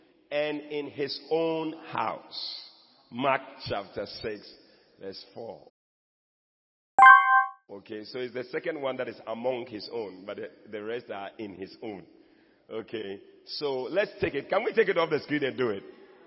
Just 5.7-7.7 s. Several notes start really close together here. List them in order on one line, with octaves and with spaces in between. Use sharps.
G5 C6 G6 C#6